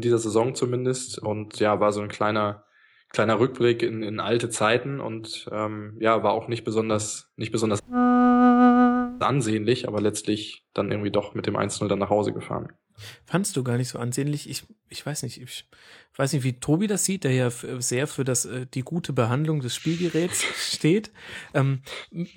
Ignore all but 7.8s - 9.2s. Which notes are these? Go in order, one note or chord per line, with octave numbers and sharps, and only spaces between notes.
B3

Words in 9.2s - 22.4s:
ansehnlich, aber letztlich dann irgendwie doch mit dem 1-0 dann nach Hause gefahren. Fandst du gar nicht so ansehnlich? Ich, ich weiß nicht, ich weiß nicht, wie Tobi das sieht, der ja sehr für das, äh, die gute Behandlung des Spielgeräts steht. Ähm,